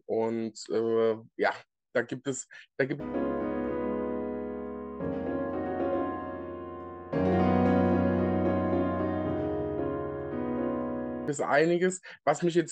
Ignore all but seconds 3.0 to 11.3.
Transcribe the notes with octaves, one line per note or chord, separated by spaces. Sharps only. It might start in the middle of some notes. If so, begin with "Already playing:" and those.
Already playing: C#2 C#3 B3 D#4
C#4 F4
B3 D#4
G#3 B3
F2 D#3 A#3 C#4
C#4 F4
D#4 F#4
D#4 F#4
C#4 F4
C#4 F4
F#2 D#3 A#3 C#4
F#4
F4
B3 D#4
C#4 F4
C#4 F4
D#4 F#4
C#4 F4
C#4 F4
D#4 F#4
D#2 C#3
C#4 F4
B3 D#4
C#4 F4